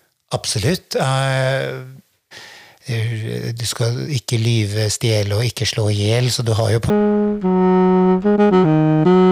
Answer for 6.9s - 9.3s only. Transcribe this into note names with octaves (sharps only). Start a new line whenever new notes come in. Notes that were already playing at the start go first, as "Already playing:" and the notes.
Already playing: G#3
F#3
G#3
G#3
F#3
D#3
F#3